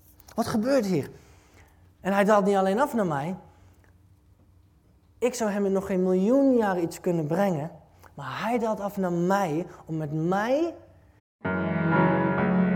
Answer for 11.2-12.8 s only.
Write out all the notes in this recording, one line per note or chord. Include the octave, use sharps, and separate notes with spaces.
F#2 E3 G#3
C#3 F#3
C#2 F#3 A3